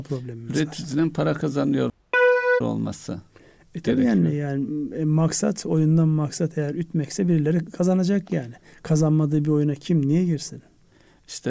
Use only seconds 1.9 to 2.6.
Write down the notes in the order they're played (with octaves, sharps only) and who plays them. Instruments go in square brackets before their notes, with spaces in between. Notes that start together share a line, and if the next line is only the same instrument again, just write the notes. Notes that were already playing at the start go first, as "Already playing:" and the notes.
[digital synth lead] B4